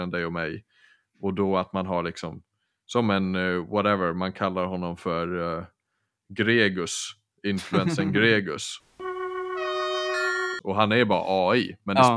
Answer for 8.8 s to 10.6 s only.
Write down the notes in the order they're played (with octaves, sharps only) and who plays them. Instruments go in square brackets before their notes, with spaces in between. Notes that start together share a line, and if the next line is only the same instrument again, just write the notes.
[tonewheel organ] F#4
[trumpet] D#5
[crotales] F6 A6 A#6